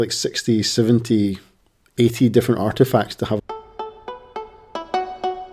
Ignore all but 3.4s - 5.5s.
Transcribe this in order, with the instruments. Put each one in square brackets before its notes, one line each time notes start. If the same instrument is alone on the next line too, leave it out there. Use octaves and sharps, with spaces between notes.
[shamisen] A4
A4
B4
A4
E4
F#4
F#4